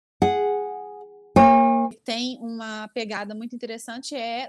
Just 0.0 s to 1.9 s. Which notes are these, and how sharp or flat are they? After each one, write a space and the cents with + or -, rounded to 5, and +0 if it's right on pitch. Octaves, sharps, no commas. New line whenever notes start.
G#4 -5 F#5 +0
A#3 +0 C#5 -35 G#5 -45